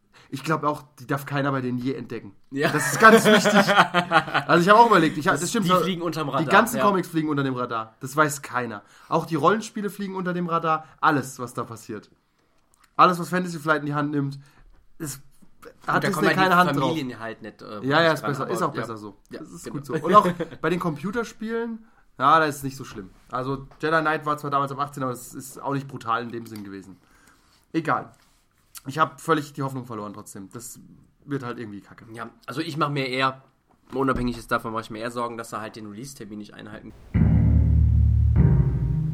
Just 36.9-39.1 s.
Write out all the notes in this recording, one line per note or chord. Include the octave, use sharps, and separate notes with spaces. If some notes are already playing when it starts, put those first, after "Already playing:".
D1 A1 D#2
A#1 C3 D#3